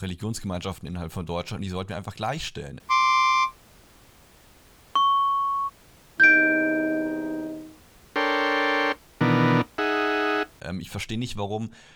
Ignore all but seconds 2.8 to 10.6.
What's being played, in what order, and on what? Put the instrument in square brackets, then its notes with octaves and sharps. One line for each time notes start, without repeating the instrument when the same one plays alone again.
[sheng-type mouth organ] C6 D6
[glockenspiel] C#6
[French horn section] E2 C3 D#4 [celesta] G6 D7
[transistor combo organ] D4 A4 A#4 C#5 G5 C6
B2 D#3 E3 B3 D4 A#4
D#4 G#4 E5 F#5